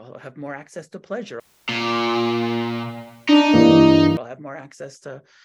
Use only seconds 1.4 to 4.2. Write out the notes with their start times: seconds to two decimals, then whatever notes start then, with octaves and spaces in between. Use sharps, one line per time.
1.69 A#2
3.29 D4 D#4
3.53 G2 E3 A#3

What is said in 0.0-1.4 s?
I'll have more access to pleasure.